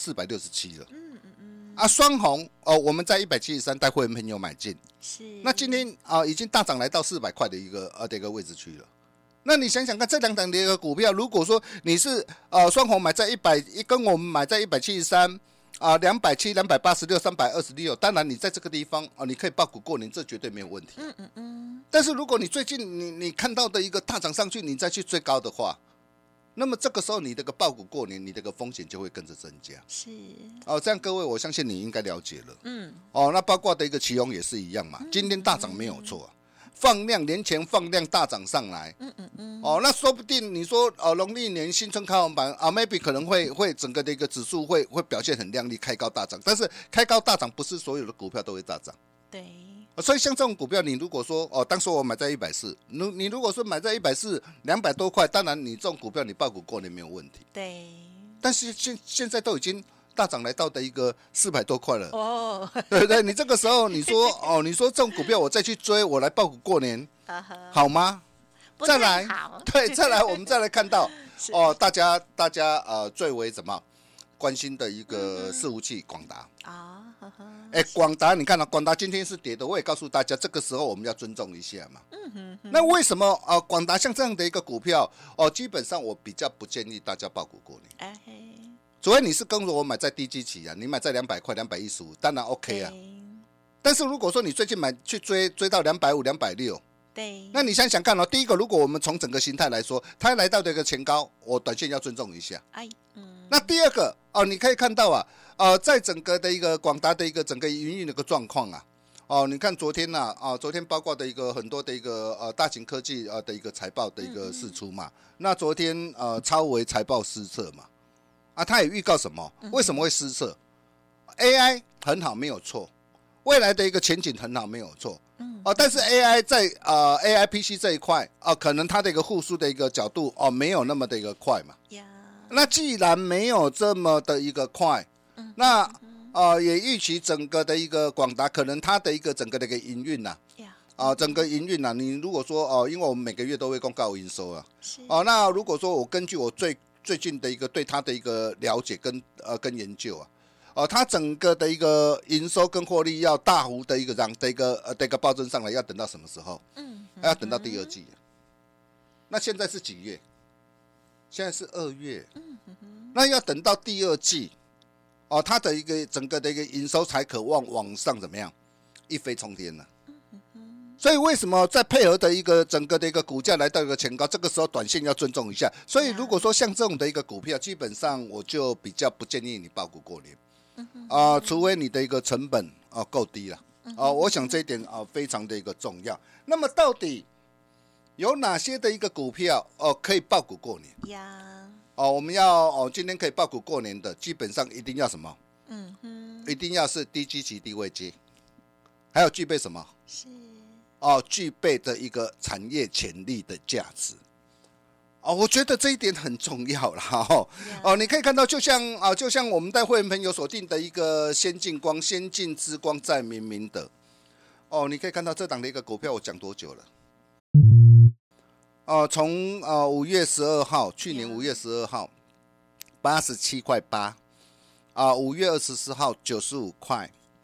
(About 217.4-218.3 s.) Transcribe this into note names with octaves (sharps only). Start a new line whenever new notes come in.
D3
A2
A#2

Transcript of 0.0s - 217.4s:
四百六十七了。嗯嗯嗯，啊，双红哦，我们在一百七十三带会员朋友买进，是，那今天啊已经大涨来到四百块的一个呃的一个位置去了。那你想想看，这两档的一个股票，如果说你是呃双红买在一百一，跟我们买在一百七十三啊，两百七、两百八十六、三百二十六，当然你在这个地方啊，你可以报股过年，这绝对没有问题。嗯嗯嗯，但是如果你最近你你看到的一个大涨上去，你再去追高的话，那么这个时候你这个报股过年，你这个风险就会跟着增加。是，哦，这样各位，我相信你应该了解了。嗯，哦，那包括的一个奇宏也是一样嘛，今天大涨没有错、放量年前放量大涨上来，嗯嗯嗯，哦，那说不定你说呃农历年新春开完盘啊，maybe 可能会会整个的一个指数会会表现很亮丽，开高大涨，但是开高大涨不是所有的股票都会大涨。对，呃所以像这种股票，你如果说哦，当时我买在一百四，你你如果说买在一百四两百多块，当然你这种股票你报股过年没有问题。对，但是现现在都已经大涨来到的一个四百多块了，哦， 对不对？你这个时候你说 哦，你说这种股票我再去追，我来报股过年好吗？再来好， 对，再来我们再来看到哦，大家大家呃最为怎么？关心的一个伺服器广达。啊，哎，广达，你看到、广达今天是跌的，我也告诉大家，这个时候我们要尊重一下嘛。嗯哼那为什么啊、呃广达像这样的一个股票哦，基本上我比较不建议大家报股过年，哎嘿，除非你是跟着我买在低基期啊，你买在两百块、两百一十五，当然 OK 啊。但是如果说你最近买去追追到两百五、两百六，对，那你想想看哦，第一个，如果我们从整个形态来说，它来到的一个前高，我短线要尊重一下。哎，嗯，那第二个哦，你可以看到啊，呃，在整个的一个广达的一个整个营运的一个状况啊，哦，你看昨天呐啊昨天包括的一个很多的一个呃大型科技啊的一个财报的一个释出嘛，那昨天呃超微财报失策嘛，啊，他也预告什么？为什么会失色？AI 很好，没有错，未来的一个前景很好，没有错。嗯。哦，但是 AI 在呃 AI PC 这一块哦，可能它的一个复苏的一个角度哦，没有那么的一个快嘛。呀，那既然没有这么的一个快，那呃也预期整个的一个广达可能它的一个整个的一个营运呐，呀，啊整个营运呐，你如果说哦，因为我们每个月都会公告营收啊，是，哦，那如果说我根据我最最近的一个对它的一个了解跟呃跟研究啊。哦，它整个的一个营收跟获利要大幅的一个让的一个呃的一个暴增上来，要等到什么时候？嗯，要等到第二季。那现在是几月？现在是二月。嗯那要等到第二季，哦，它的一个整个的一个营收才渴望往上怎么样一飞冲天呢？所以为什么在配合的一个整个的一个股价来到一个前高，这个时候短线要尊重一下。所以如果说像这种的一个股票，基本上我就比较不建议你报股过年。啊、除非你的一个成本啊够低了啊、我想这一点啊、非常的一个重要。那么到底有哪些的一个股票哦、可以报股过年呀，哦？我们要哦今天可以报股过年的，基本上一定要什么？嗯哼，一定要是低基期低位基，还有具备什么？是，哦具备的一个产业潜力的价值。哦，我觉得这一点很重要了哈。哦，你可以看到，就像啊，就像我们带会员朋友锁定的一个先进光、先进之光在明明的。哦，你可以看到这档的一个股票，我讲多久了？